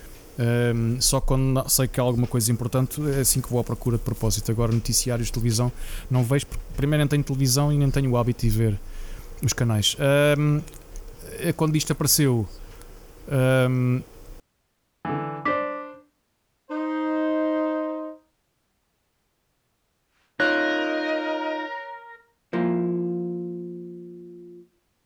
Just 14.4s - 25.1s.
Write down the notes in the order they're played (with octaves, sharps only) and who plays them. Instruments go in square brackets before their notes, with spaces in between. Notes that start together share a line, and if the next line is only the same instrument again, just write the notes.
[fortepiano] D3 E3
[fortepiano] D4 C5 [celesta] D6 B6
[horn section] D#4 C5
[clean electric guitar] D#4 F4 [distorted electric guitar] A#4 [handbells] C#5 F#6 A#6 [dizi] D#5
[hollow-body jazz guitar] F3 A#3 E4